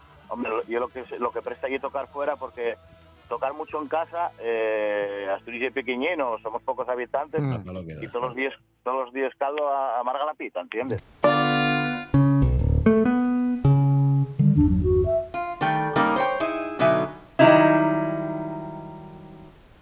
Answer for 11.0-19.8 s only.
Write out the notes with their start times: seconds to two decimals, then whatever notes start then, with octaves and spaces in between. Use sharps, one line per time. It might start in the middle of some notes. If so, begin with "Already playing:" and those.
11.24 D3 B3 F4 D5
12.14 C#3
12.42 B1
12.59 D1
12.86 A3
13.05 B3
13.65 C#3
14.39 D3 D#3 G3
14.57 G1 E2 D4
14.69 F#3
14.83 F#4
15.06 E5
15.34 F4
15.61 D#3 G3 A3 G5
15.96 G3 A#3 C#4 D#4 G4 A#4
16.16 C5 C#5 G5
16.40 D#4 E4 G#4
16.79 B2 D3 F#3 D#4 E5 G#5
17.39 D#3 F#3 G3 D#4 E4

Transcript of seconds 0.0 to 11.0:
hombre, yo lo que, lo que presta allí tocar fuera, porque tocar mucho en casa, eh, Asturias es pequeñino, somos pocos habitantes, Mm. Y todos los días todos los días caldo a- amarga la pita, ¿entiendes?